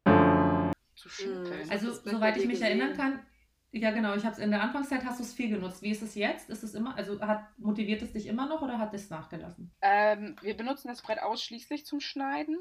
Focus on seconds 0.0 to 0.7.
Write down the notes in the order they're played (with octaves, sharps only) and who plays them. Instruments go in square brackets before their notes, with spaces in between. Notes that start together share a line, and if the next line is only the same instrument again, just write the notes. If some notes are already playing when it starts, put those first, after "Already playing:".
[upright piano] F#2 D3 F3 A3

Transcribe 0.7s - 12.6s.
zu schnippeln. Mhm. Also soweit ich mich gesehen. erinnern kann, ja, genau. Ich habe es in der Anfangszeit hast du es viel genutzt. Wie ist es jetzt? Ist es immer, also hat motiviert es dich immer noch oder hat es nachgelassen? Ähm, wir benutzen das Brett ausschließlich zum Schneiden.